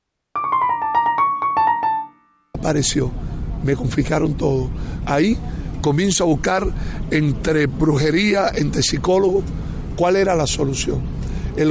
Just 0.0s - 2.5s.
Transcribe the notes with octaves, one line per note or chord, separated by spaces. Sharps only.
D6
C#6
C6
B5
A#5
A5
A#5
A#5
C#6
C#6
A5
A#5
A5